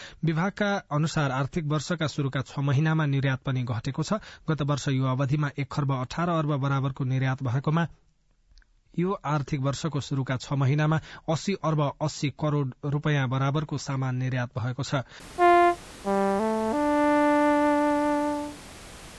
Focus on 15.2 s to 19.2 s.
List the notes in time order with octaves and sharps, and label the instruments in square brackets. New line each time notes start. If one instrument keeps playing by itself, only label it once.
[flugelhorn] F4
G3
A3
D4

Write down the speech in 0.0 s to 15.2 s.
विभागका अनुसार आर्थिक वर्षका शुरूका छ महिनामा निर्यात पनि घटेको छ। गत वर्ष यो अवधिमा एक खर्ब अठार अर्ब बराबरको निर्यात भएकोमा यो आर्थिक वर्षको शुरूका छ महिनामा अस्सी अर्ब अस्सी करोड़ रूपियाँ बराबरको सामान निर्यात भएको छ।